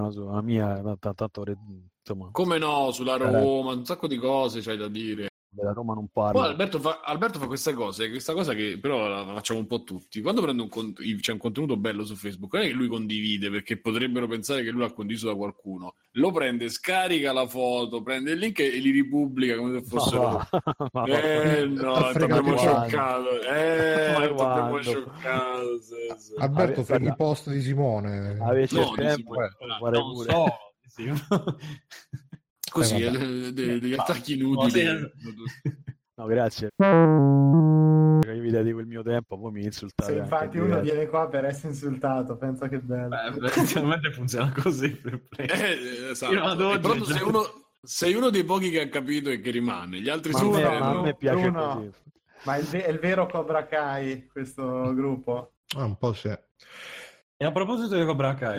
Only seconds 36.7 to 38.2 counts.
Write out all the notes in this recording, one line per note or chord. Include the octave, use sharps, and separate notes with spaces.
G3
E3
D#3
C#3
E3
D#3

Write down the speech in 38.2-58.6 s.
cioè, mi dai di quel mio tempo, poi mi insultate. Se infatti uno viene qua per essere insultato, pensa che bello. Beh, effettivamente funziona così. Eh, esatto. Però sei uno, sei uno dei pochi che ha capito e che rimane. Gli altri sono me, Bruno, ma a me piace Bruno. così. Ma è il, ve- è il vero Cobra Kai questo gruppo? Ah, un po' sì. E a proposito di Cobra Kai,